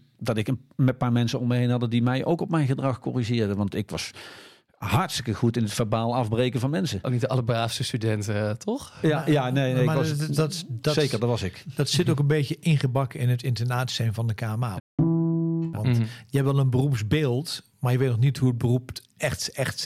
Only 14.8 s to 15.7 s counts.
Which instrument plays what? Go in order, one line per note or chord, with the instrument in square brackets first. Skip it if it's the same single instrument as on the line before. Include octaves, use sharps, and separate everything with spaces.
[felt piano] E3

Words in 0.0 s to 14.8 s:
dat ik een, met een paar mensen om me heen hadden die mij ook op mijn gedrag corrigeerden. Want ik was hartstikke goed in het verbaal afbreken van mensen. Ook niet de allerbraafste studenten, eh, toch? Ja, ja nee, nee ik was, dat- dat- dat- zeker, dat was ik. Dat zit ook een beetje ingebakken in het internaatsysteem van de KMA.